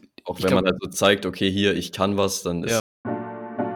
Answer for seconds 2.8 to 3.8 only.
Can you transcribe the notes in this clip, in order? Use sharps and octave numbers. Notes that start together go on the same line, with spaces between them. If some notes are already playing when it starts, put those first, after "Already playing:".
A#2 F#3 A3 D4 F4
A#2 F#3 A3 D4 F4